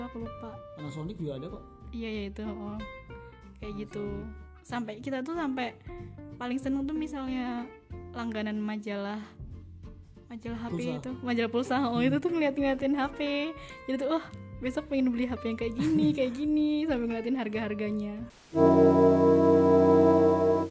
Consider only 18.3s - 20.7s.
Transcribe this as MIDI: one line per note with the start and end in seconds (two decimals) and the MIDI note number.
18.55 20.63 42
18.55 20.63 51
18.55 20.63 64